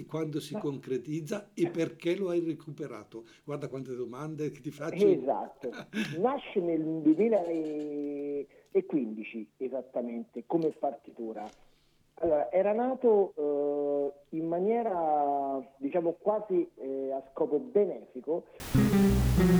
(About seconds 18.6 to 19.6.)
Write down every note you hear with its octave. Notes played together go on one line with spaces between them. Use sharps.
C3 G#3
G3
B1
F3 F#3